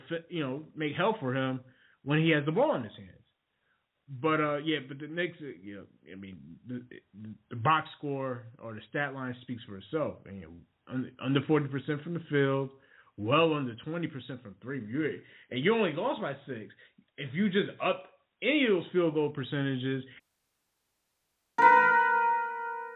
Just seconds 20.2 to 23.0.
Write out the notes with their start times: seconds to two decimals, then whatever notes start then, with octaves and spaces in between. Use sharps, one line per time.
21.58 A#4 B4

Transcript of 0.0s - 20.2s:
you know, make hell for him when he has the ball in his hands. But uh, yeah, but the Knicks, uh, you know, I mean, the, the box score or the stat line speaks for itself. And, you know, under forty percent from the field, well under twenty percent from three. you and you only lost by six. If you just up any of those field goal percentages